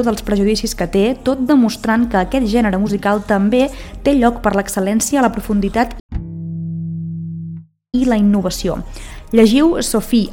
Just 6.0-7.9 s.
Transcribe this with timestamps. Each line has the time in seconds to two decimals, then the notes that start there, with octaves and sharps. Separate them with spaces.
6.12 G2 E3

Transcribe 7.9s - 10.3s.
i la innovació. Llegiu Sofí,